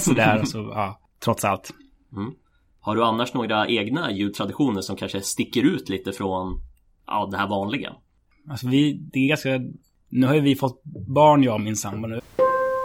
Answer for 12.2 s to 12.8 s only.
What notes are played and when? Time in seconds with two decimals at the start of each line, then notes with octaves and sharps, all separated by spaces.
12.39 C5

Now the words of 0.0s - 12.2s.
Sådär och så, ja, trots allt. Har du annars några egna jultraditioner som kanske sticker ut lite från ja, det här vanliga? Alltså vi, det är ganska, nu har ju vi fått barn jag och min sambo nu.